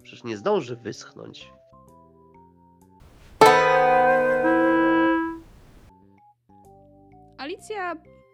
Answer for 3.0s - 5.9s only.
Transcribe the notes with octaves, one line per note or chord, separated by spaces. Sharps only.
D#3 B3 A4 C5
E4